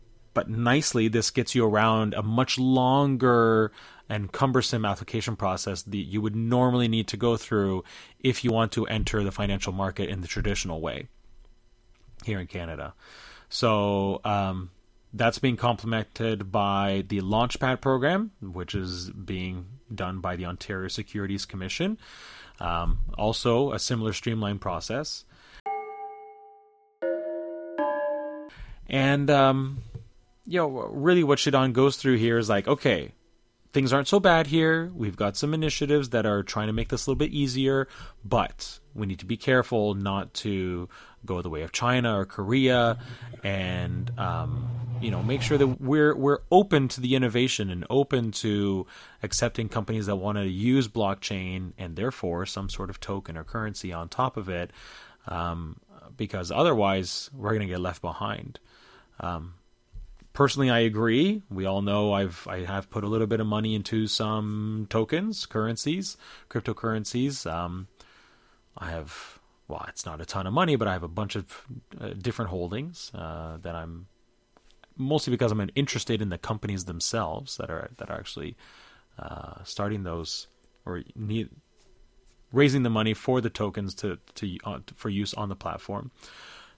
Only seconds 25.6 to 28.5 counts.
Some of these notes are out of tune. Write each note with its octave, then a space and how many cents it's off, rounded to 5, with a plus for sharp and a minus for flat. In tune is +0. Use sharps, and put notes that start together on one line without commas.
A4 -45 G5 +30
F4 -45 C5 +40 D#5 +0
D#4 -30 D5 +0 B5 +25